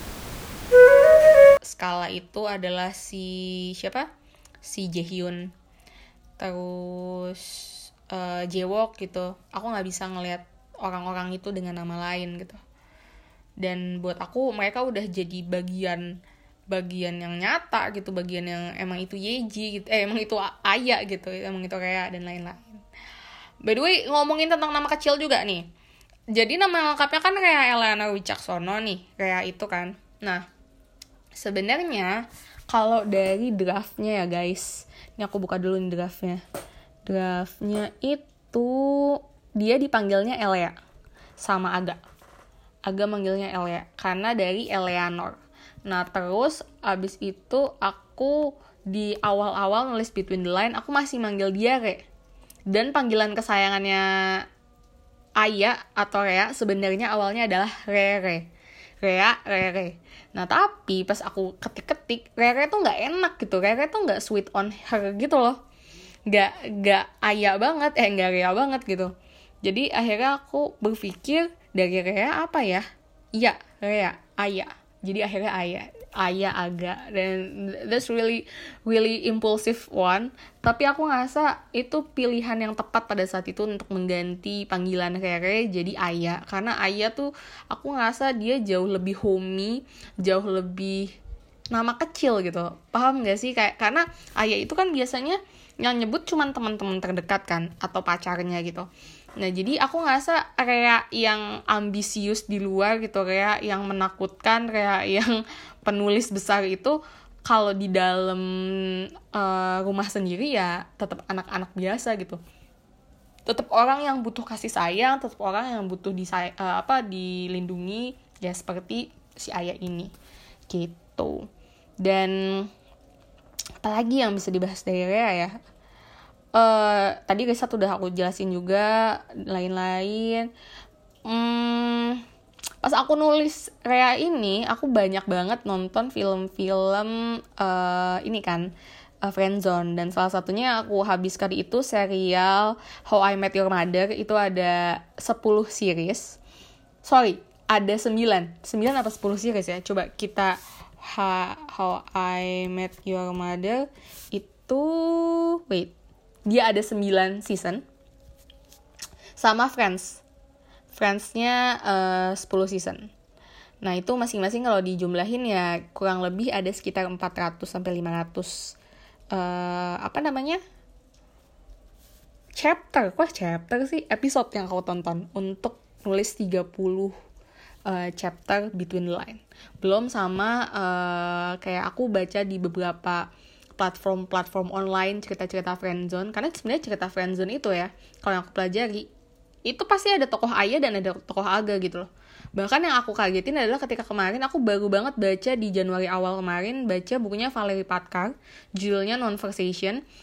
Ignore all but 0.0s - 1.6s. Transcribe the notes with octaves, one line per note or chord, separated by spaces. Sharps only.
B4
C#5
D#5
D#5
C#5